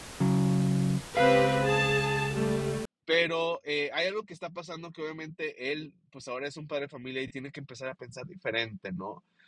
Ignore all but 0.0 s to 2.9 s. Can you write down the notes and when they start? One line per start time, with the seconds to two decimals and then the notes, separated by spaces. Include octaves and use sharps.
0.20 C#3 F#3
1.17 C#2 C4 G4 B4 F5
1.62 G#4 A5
2.32 G3 A3